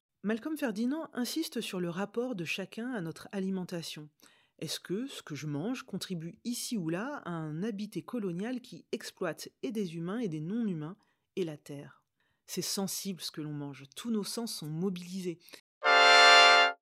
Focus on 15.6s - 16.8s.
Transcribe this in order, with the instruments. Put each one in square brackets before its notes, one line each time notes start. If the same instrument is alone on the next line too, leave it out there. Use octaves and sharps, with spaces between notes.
[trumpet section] C#4 G4 A4 C5 D5 F5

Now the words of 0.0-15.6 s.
Malcolm Ferdinand insiste sur le rapport de chacun à notre alimentation. Est-ce que ce que je mange contribue ici ou là à un habité colonial qui exploite et des humains et des non-humains et la terre? C'est sensible ce que l'on mange, tous nos sens sont mobilisés.